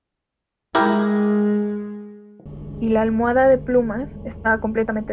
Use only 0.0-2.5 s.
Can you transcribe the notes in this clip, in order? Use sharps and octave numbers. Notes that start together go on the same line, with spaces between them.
G#3 E4 G4 A#4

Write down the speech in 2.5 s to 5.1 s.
y la almohada de plumas estaba completamente